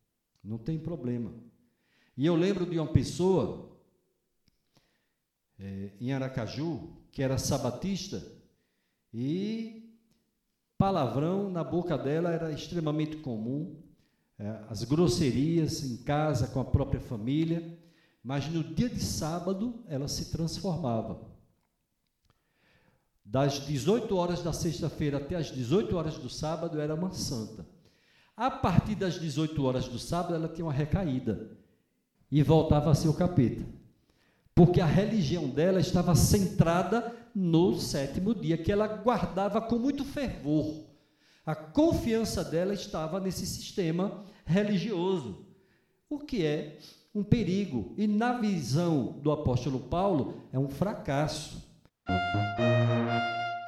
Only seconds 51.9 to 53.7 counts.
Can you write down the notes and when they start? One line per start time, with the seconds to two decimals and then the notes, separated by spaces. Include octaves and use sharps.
52.08 F#2 F5
52.34 G#2
52.58 A#2 D#5
53.09 F5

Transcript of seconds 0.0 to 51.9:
Não tem problema. E eu lembro de uma pessoa é, em Aracaju, que era sabatista, e palavrão na boca dela era extremamente comum é, as grosserias em casa com a própria família, mas no dia de sábado ela se transformava. Das 18 horas da sexta-feira até as 18 horas do sábado era uma santa. A partir das 18 horas do sábado ela tinha uma recaída e voltava a ser o capeta. Porque a religião dela estava centrada no sétimo dia, que ela guardava com muito fervor. A confiança dela estava nesse sistema religioso, o que é um perigo. E na visão do apóstolo Paulo, é um fracasso,